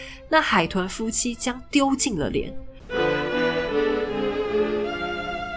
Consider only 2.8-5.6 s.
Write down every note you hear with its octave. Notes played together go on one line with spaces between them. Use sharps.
D3 F3 B3 B4
E3 B3 D4 B4
G#3 B3 D4 A4
D3 G#3 C4 G#4
F3 A3 D4
F3 G#3 D4 F5